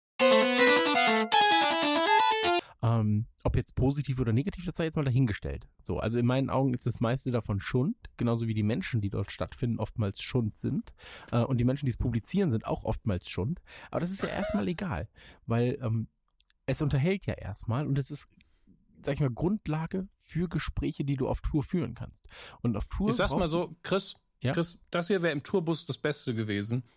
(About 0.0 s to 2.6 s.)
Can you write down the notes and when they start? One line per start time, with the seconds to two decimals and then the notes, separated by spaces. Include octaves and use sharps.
0.20 B3 C5
0.31 A3
0.41 B3
0.58 C4 B4
0.67 D4
0.76 E4
0.86 D4
0.95 B3 F5
1.07 A3
1.32 A4 G#5
1.41 G#4
1.52 E4
1.61 D4
1.70 E4
1.82 D4
1.95 E4
2.07 G#4 A5
2.20 B4
2.32 A4
2.44 F4